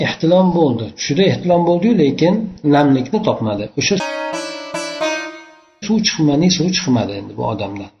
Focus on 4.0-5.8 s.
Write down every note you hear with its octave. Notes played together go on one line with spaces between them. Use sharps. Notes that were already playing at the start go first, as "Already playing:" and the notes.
Already playing: C#4 D#4
D4 E4
D4 E4
D#4 F4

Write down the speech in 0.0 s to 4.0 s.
ehtilom bo'ldi tushida ehtilom bo'ldiyu lekin namlikni topmadi. O'sha